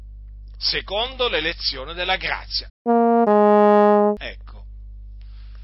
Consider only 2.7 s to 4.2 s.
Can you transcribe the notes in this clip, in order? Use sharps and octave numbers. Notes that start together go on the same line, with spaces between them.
A#3
G#3